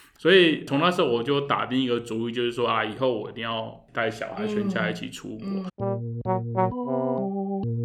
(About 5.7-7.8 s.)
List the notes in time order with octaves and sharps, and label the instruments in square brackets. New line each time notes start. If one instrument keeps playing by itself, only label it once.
[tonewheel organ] A#2 [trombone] G3
[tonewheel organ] A#2 [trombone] F#3
[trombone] F#3
[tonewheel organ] B3
[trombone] C3
[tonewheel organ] G3
A#2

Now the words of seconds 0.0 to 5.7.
所以从那时候我就打定一个主意，就是说啊，以后我一定要带小孩全家一起出国。